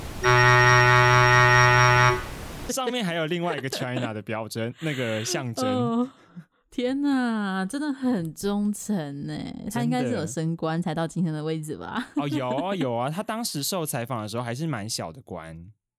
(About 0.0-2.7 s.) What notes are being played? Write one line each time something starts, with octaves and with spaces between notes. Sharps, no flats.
B2 A#6